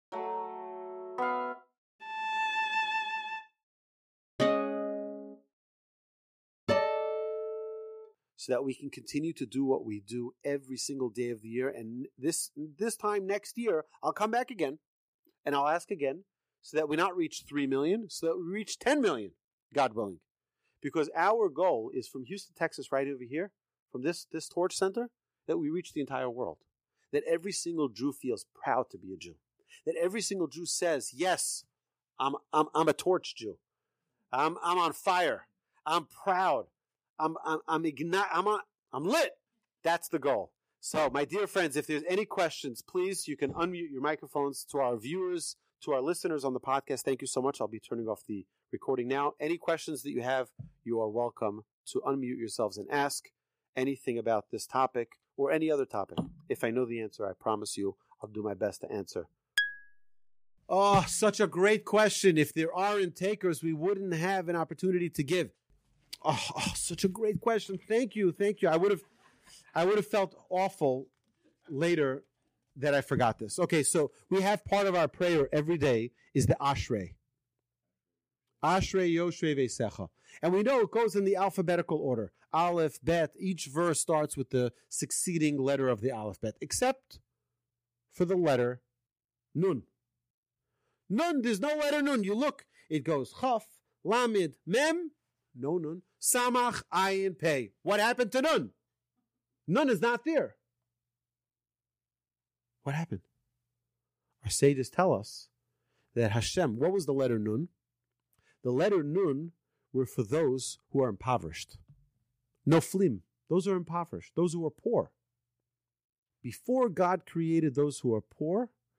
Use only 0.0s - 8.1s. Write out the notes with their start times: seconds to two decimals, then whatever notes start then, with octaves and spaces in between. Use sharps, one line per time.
0.12 F#3 A3
1.18 B3 E5 F5
2.06 A5
4.40 G#3 C#4 D#5 F#5
6.68 A4 D5 D#5 A5